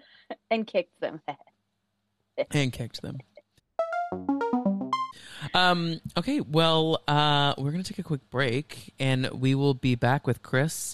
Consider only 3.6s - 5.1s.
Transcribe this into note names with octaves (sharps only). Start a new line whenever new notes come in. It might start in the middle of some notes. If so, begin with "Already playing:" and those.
E5
F5
F#2
C#4
A#4
B3
G3
C3
C6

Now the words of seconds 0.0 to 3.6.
and kicked them. and kicked them.